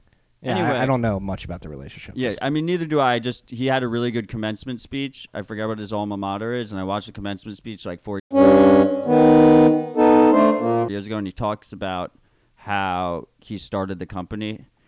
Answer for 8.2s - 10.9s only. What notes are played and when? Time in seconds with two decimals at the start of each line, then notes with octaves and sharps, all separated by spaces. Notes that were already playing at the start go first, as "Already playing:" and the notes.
8.33 G2 C#4
9.06 D#3 B3
9.97 B3 D#4 A4
10.32 A3 D4 C5
10.59 A#2 A#3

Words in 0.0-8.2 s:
Yeah, anyway. I, don't know much about the relationship. Yeah, I mean, neither do I. Just he had a really good commencement speech. I forget what his alma mater is, and I watched the commencement speech like four